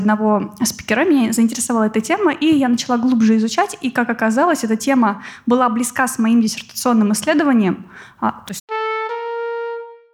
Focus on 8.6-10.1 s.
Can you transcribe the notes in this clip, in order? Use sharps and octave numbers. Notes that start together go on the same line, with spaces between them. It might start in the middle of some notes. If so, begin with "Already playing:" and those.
A4
A#4